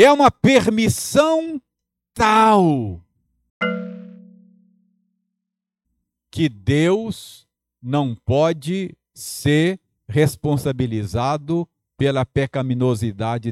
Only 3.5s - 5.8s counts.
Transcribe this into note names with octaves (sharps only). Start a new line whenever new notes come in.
F#3 A3 B4